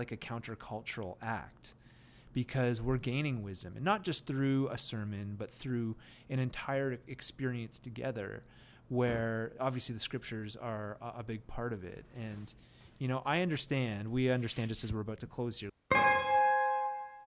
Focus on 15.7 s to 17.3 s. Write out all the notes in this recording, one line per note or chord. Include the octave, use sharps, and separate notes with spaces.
C5 G#5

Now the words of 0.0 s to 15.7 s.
like a countercultural act because we're gaining wisdom, and not just through a sermon, but through an entire experience together, where obviously the scriptures are a, big part of it. And you know, I understand. We understand just as we're about to close here.